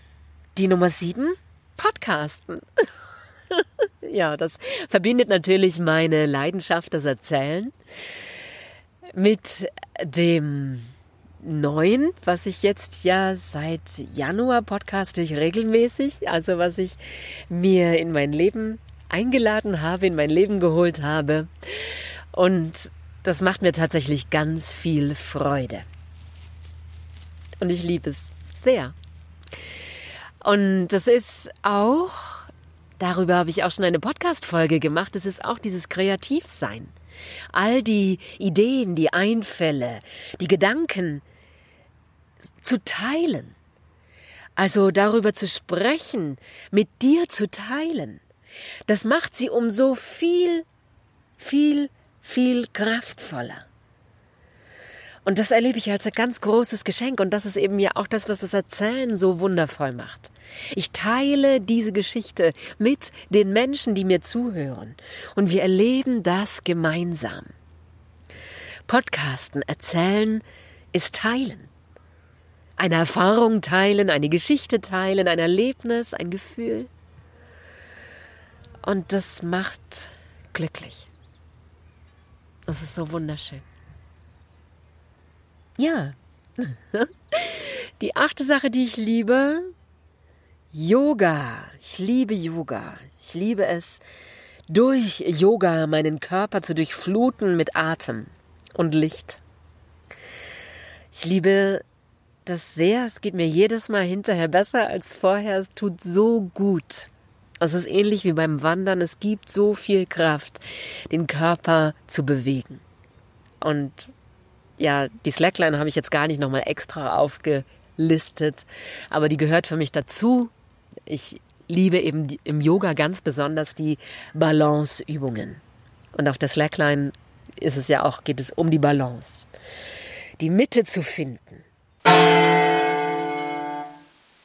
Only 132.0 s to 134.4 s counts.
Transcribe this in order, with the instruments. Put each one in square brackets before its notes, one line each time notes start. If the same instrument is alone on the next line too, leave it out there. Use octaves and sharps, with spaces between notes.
[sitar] D3 E3 A4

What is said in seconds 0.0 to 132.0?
die Nummer sieben, Podcasten. ja, das verbindet natürlich meine Leidenschaft, das Erzählen, mit dem neuen, was ich jetzt ja seit Januar podcaste ich regelmäßig, also was ich mir in mein Leben eingeladen habe, in mein Leben geholt habe. Und das macht mir tatsächlich ganz viel Freude. Und ich liebe es sehr. Und das ist auch, darüber habe ich auch schon eine Podcast-Folge gemacht, es ist auch dieses Kreativsein. All die Ideen, die Einfälle, die Gedanken zu teilen. Also darüber zu sprechen, mit dir zu teilen. Das macht sie um so viel, viel, viel kraftvoller. Und das erlebe ich als ein ganz großes Geschenk. Und das ist eben ja auch das, was das Erzählen so wundervoll macht. Ich teile diese Geschichte mit den Menschen, die mir zuhören. Und wir erleben das gemeinsam. Podcasten, erzählen ist teilen. Eine Erfahrung teilen, eine Geschichte teilen, ein Erlebnis, ein Gefühl. Und das macht glücklich. Das ist so wunderschön. Ja. Die achte Sache, die ich liebe, Yoga. Ich liebe Yoga. Ich liebe es, durch Yoga meinen Körper zu durchfluten mit Atem und Licht. Ich liebe das sehr. Es geht mir jedes Mal hinterher besser als vorher. Es tut so gut. Es ist ähnlich wie beim Wandern. Es gibt so viel Kraft, den Körper zu bewegen. Und ja, die Slackline habe ich jetzt gar nicht nochmal extra aufgelistet, aber die gehört für mich dazu. Ich liebe eben im Yoga ganz besonders die Balanceübungen. Und auf der Slackline ist es ja auch, geht es um die Balance. Die Mitte zu finden.